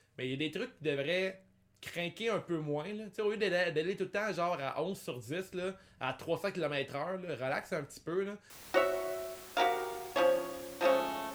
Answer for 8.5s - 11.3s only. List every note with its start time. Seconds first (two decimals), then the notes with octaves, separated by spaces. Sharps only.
8.74 F#4 C#5 E5
9.57 F#4 G4 A#4 F5
10.16 F3 C#4 C#5
10.81 F3 G#3 A3 C#4